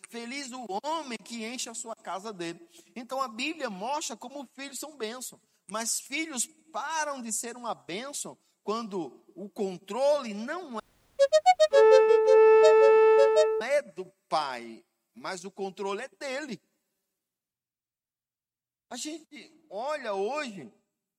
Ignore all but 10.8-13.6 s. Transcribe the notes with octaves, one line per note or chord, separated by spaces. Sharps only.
C#5
D#5
F#5
D#5
A4 C#5
C5
A#4
A4 C5
D#5
C#5
C#5
D#5